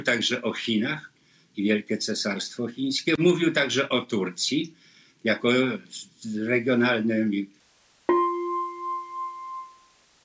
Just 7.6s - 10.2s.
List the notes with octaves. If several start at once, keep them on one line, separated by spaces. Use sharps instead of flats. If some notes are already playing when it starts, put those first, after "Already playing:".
F4 C6